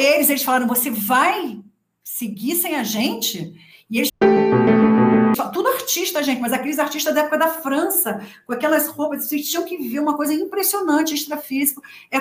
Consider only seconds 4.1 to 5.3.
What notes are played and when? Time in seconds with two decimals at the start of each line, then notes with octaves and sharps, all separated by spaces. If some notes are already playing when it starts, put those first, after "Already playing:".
4.21 A3 G4
4.37 A3
4.52 B2
4.67 A3
4.82 A3
4.98 B2
5.12 A3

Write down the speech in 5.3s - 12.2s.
falam, tudo artista, gente, mas aqueles artistas da época da França, com aquelas roupas, vocês tinham que ver uma coisa impressionante, extrafísico. É